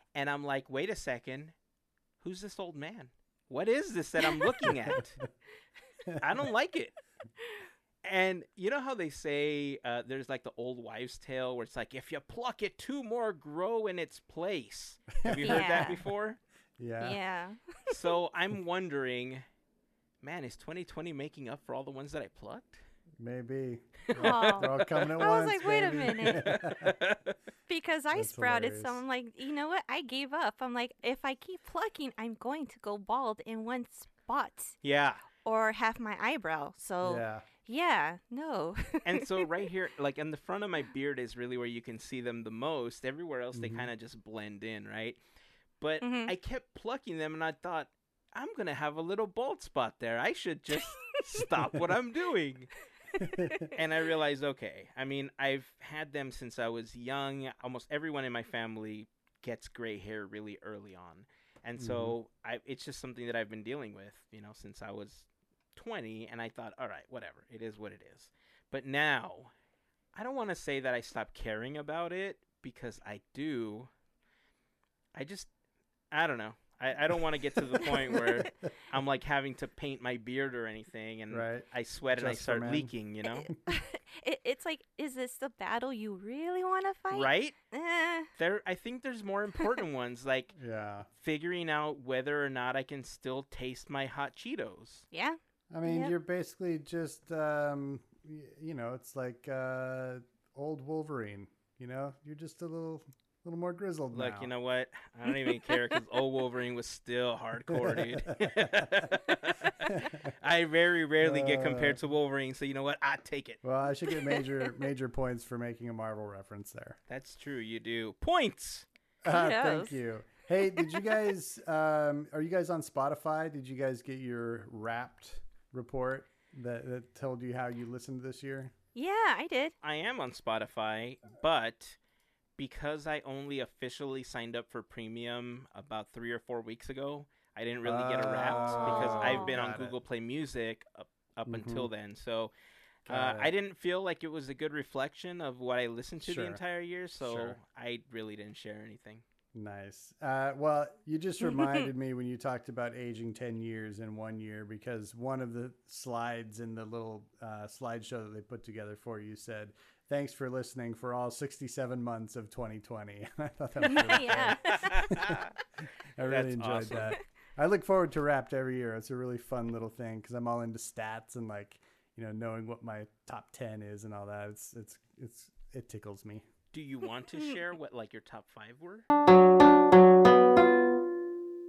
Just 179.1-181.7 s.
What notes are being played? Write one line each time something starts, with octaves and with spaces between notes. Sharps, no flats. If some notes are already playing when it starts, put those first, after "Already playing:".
Already playing: D4
F#3
D4
F#3
B3
F4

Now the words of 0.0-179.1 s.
And I'm like, wait a second, who's this old man? What is this that I'm looking at? I don't like it. And you know how they say uh, there's like the old wives' tale where it's like, if you pluck it, two more grow in its place. Have you heard that before? yeah. Yeah. so I'm wondering, man, is 2020 making up for all the ones that I plucked? Maybe. Oh. They're all coming at I was once. like, wait a minute. because I That's sprouted hilarious. some. I'm like, you know what? I gave up. I'm like, if I keep plucking, I'm going to go bald in one spot Yeah. or half my eyebrow. So, yeah, Yeah. no. And so right here, like in the front of my beard is really where you can see them the most. Everywhere else, they mm-hmm. kind of just blend in, right? But mm-hmm. I kept plucking them, and I thought, I'm gonna have a little bald spot there. I should just stop what I'm doing. and I realized, okay, I mean, I've had them since I was young. Almost everyone in my family gets gray hair really early on. And so mm-hmm. I, it's just something that I've been dealing with, you know, since I was 20. And I thought, all right, whatever. It is what it is. But now, I don't want to say that I stopped caring about it because I do. I just, I don't know. I, I don't want to get to the point where I'm like having to paint my beard or anything, and Right. I sweat and I start leaking. You know, It, it's like, is this the battle you really want to fight? right? Eh. There, I think there's more important ones like Yeah. figuring out whether or not I can still taste my hot Cheetos. Yeah. I mean, Yep. you're basically just, um, you know, it's like uh, old Wolverine. You know, you're just a little, little more grizzled Look, now. you know what? I don't even care because old Wolverine was still hardcore, dude. I very rarely get compared to Wolverine, so you know what? I take it. Well, I should get major, major points for making a Marvel reference there. That's true. You do points. Uh, thank you. Hey, did you guys? Um, are you guys on Spotify? Did you guys get your Wrapped report that, that told you how you listened this year? Yeah, I did. I am on Spotify, but because I only officially signed up for premium about three or four weeks ago, I didn't really get a wrapped because I've been on it. Google Play Music up, up until then. So uh, I didn't feel like it was a good reflection of what I listened to Sure. the entire year. So Sure. I really didn't share anything. Nice. Uh, well, you just reminded me when you talked about aging 10 years in one year because one of the slides in the little uh, slideshow that they put together for you said, Thanks for listening for all 67 months of 2020. I thought that was really yeah. I really That's enjoyed awesome. that. I look forward to Wrapped every year. It's a really fun little thing because I'm all into stats and like, you know, knowing what my top 10 is and all that. It's, it's, it's, it tickles me. Do you want to share what like your top five were?